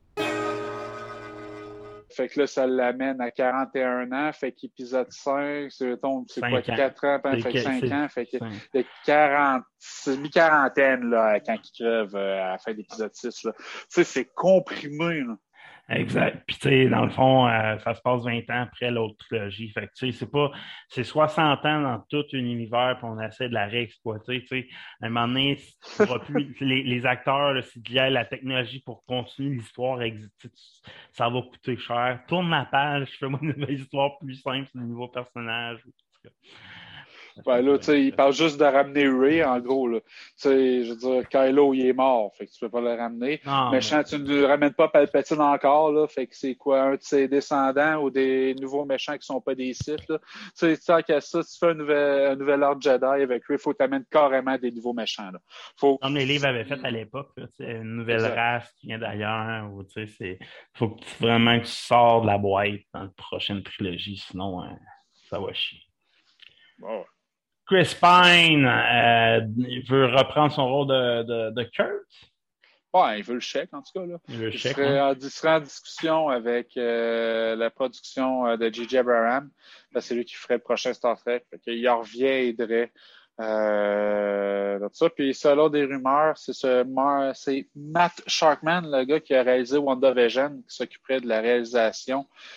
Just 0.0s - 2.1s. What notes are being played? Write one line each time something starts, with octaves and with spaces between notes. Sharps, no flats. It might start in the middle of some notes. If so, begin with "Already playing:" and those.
A2 D#4 G#4